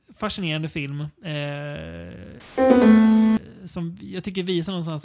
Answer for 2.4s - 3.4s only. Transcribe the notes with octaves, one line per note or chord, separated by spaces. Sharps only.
C4
B3
A3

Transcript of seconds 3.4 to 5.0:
som jag tycker visar någonstans